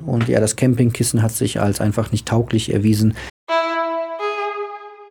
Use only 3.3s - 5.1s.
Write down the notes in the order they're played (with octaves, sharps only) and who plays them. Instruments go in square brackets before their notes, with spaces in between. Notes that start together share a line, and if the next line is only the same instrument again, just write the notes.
[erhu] E4
G#4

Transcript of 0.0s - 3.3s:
Und ja, das Campingkissen hat sich als einfach nicht tauglich erwiesen.